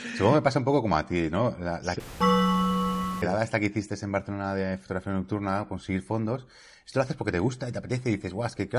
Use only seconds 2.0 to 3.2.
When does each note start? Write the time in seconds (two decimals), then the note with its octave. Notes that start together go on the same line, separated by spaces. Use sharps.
2.21 F#3 C#6 E6 B6 F#7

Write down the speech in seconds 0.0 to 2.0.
Supongo que me pasa un poco como a ti, ¿no? La, la Sí.